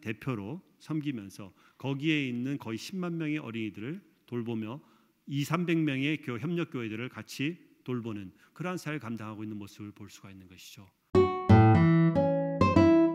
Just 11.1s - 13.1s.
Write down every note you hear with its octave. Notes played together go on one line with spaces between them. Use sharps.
F#4
A2
E3
C#4
C5
E4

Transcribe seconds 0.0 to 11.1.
대표로 섬기면서 거기에 있는 거의 10만 명의 어린이들을 돌보며 2, 300명의 교 협력 교회들을 같이 돌보는 그러한 사회를 감당하고 있는 모습을 볼 수가 있는 것이죠.